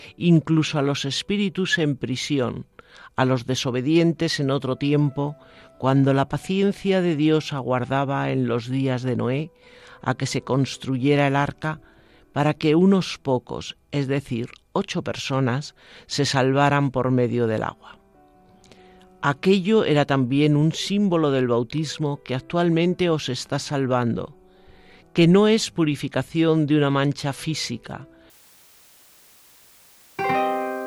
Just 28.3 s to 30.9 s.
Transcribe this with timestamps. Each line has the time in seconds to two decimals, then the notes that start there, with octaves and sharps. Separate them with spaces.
30.19 G4
30.24 C5
30.29 C4
30.34 D#5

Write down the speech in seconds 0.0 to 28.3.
incluso a los espíritus en prisión, a los desobedientes en otro tiempo, cuando la paciencia de Dios aguardaba en los días de Noé a que se construyera el arca para que unos pocos, es decir, ocho personas, se salvaran por medio del agua. Aquello era también un símbolo del bautismo que actualmente os está salvando, que no es purificación de una mancha física,